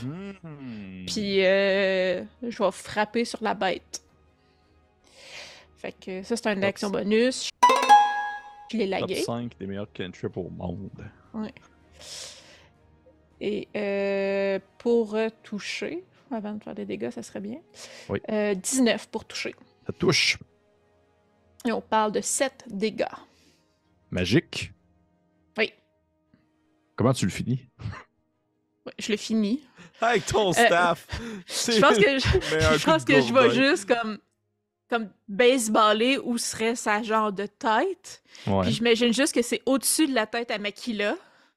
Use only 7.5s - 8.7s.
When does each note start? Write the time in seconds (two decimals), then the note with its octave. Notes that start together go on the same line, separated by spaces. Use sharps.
7.63 B5
7.69 C5
7.76 C#5
7.82 C5
7.89 G#5